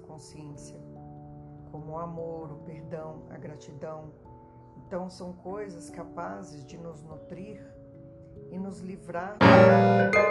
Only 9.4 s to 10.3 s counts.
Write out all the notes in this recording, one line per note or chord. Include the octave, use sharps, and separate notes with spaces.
A#1 F#2 A2 G3 A4 A#4 C#5
G3 G5
B4 F5
C5
G#3 A4 A#4 D#5 C7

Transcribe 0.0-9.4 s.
consciência, como o amor, o perdão, a gratidão. Então, são coisas capazes de nos nutrir e nos livrar